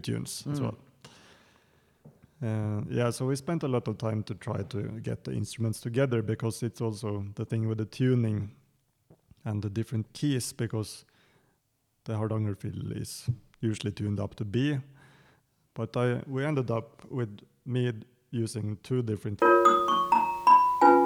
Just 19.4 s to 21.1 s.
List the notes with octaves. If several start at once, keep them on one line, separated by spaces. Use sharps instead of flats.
F4 A#4 C#5
D#6
C#6
A#5
B5
C#4 F4 B4 G#5